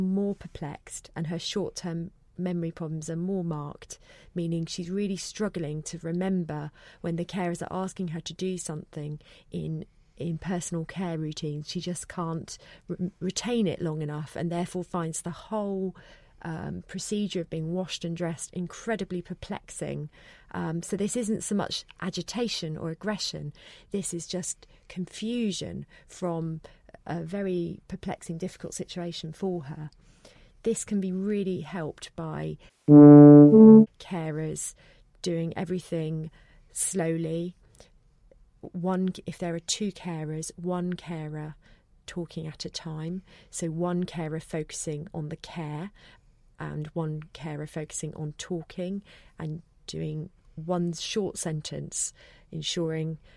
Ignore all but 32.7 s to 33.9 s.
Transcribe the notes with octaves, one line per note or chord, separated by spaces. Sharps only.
D3
A3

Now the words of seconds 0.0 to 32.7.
more perplexed and her short term memory problems are more marked, meaning she's really struggling to remember when the carers are asking her to do something in in personal care routines. She just can't re- retain it long enough and therefore finds the whole um, procedure of being washed and dressed incredibly perplexing. Um, so, this isn't so much agitation or aggression, this is just confusion from a very perplexing, difficult situation for her. This can be really helped by